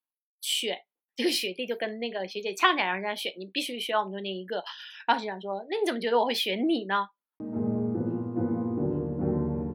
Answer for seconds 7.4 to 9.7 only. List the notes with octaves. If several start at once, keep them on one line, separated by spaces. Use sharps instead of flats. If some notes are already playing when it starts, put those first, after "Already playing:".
Already playing: A#2 G#3 D#4
A#2 G#3 D#4
A#2 F3 B3 F4
A#2 F3 B3 F4
D#2 D3 F#3 A#3 D4
D#2 D3 F#3 A#3 D4
D3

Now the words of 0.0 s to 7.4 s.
选。这个学弟就跟那个学姐呛起来，让人家选，你必须选我们中间一个。然后学长说：“那你怎么觉得我会选你呢？”